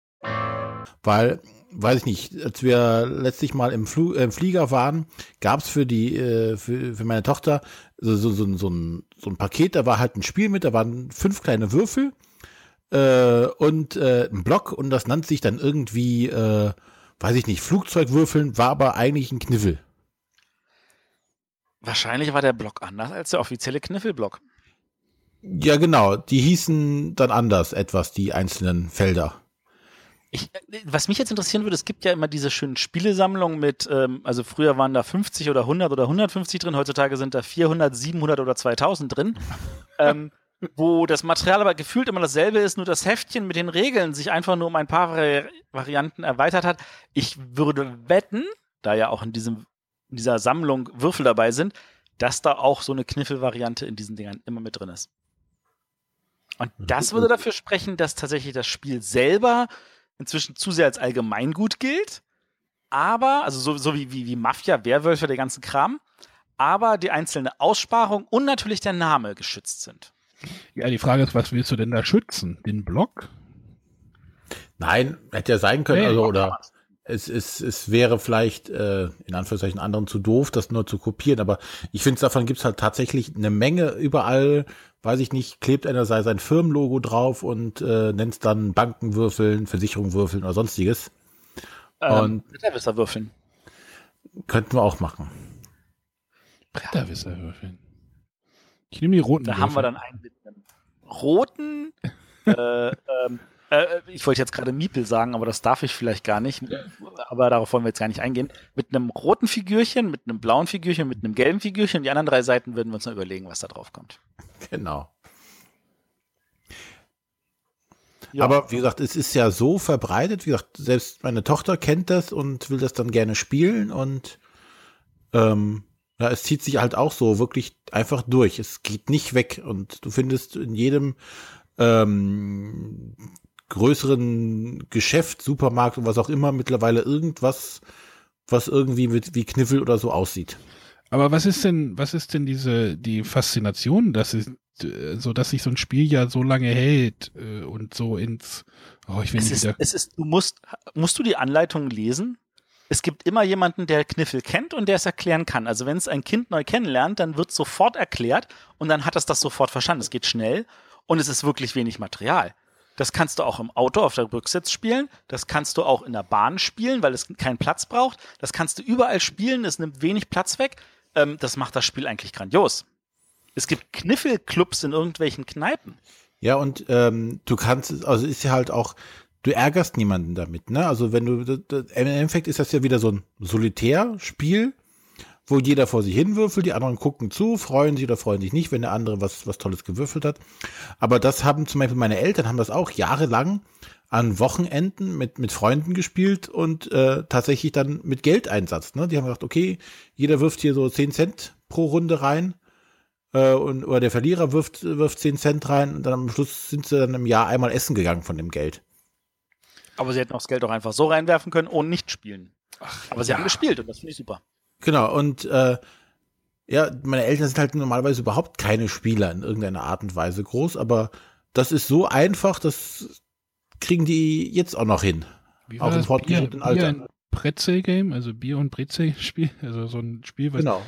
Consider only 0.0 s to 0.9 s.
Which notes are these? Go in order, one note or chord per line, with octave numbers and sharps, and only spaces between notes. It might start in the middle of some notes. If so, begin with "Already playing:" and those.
F2 A2 E3 A3 C4 C#5 D5